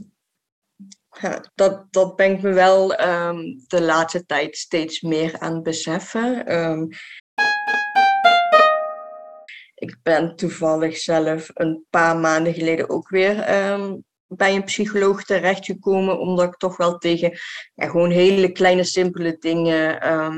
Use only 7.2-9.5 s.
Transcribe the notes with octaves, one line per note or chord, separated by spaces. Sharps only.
G#5
G#5
G5
F5
D#5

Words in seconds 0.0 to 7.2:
ja, dat, dat ben ik me wel um, de laatste tijd steeds meer aan het beseffen. Um,